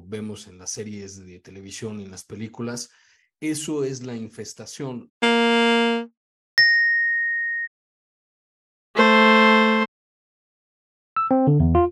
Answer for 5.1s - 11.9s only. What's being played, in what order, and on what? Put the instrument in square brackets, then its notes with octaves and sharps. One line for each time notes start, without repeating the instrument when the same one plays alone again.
[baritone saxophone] A#3
[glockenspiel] A#6
[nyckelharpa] A3 C5
[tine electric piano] E6
C4
D3
E2
F4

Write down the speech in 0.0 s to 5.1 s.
vemos en las series de televisión y en las películas, eso es la infestación,